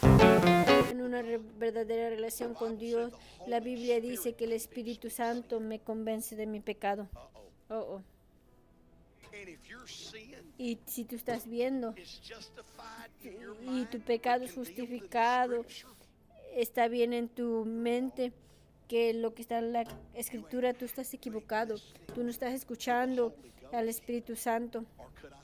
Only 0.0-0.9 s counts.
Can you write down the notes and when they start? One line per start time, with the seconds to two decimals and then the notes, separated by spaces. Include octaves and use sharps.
0.03 G1 C2 C3
0.19 F#3 A3 C#4 A4
0.43 F3 F4
0.67 B3 C#4 G#4 C#5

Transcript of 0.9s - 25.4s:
en una verdadera relación con Dios, la Biblia dice que el Espíritu Santo me convence de mi pecado. Oh, oh. Y si tú estás viendo y tu pecado es justificado, está bien en tu mente que lo que está en la escritura tú estás equivocado. Tú no estás escuchando al Espíritu Santo.